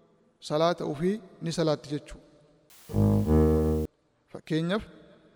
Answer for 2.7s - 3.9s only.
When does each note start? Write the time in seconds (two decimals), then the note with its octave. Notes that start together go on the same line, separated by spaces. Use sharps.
2.91 G#1
3.27 D#2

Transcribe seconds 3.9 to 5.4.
Fakkeenyaaf